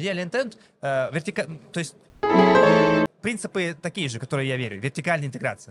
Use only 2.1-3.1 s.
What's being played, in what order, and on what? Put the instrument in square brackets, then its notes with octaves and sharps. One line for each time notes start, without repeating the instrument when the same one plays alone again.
[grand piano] G#4
[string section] F#3 C4 E4 [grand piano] A4
[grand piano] G#4
A4
C5
[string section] E3 A3 D#4 A4 [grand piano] C#5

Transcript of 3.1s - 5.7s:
принципы такие же, которые я верю. Вертикальная интеграция.